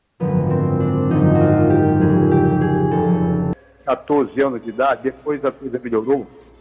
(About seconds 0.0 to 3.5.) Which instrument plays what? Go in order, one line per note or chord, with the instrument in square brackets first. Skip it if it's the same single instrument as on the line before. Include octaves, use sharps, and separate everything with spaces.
[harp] G#1 F#2 D3 F3 B3
C4
D4
G#1 F#2 D3 F3 D#4
F#4
F4
G4
F1 F2 C#3 G#4
G4
G#4
F1 F2 C#3 A4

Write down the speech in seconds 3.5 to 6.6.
14 anos de idade, depois a coisa melhorou,